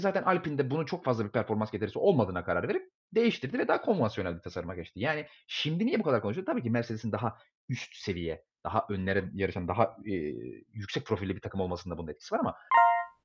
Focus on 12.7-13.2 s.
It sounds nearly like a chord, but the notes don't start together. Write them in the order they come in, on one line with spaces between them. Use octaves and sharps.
C6 A#5 F5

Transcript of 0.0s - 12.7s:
Zaten Alpine'de bunun çok fazla bir performans getirisi olmadığına karar verip değiştirdi ve daha konvansiyonel bir tasarıma geçti. Yani şimdi niye bu kadar konuşuyor? Tabii ki Mercedes'in daha üst seviye, daha önlere yarışan, daha, eee, yüksek profilli bir takım olmasında bunun etkisi var ama